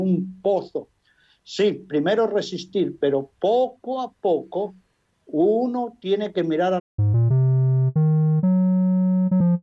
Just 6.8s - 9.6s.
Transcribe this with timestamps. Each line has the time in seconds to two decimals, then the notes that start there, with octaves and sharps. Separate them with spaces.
6.98 G#2
7.14 A#2
7.30 C3
7.96 D#3
8.43 F#3
9.31 F#3
9.40 F3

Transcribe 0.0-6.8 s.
un pozo. Sí, primero resistir, pero poco a poco uno tiene que mirar a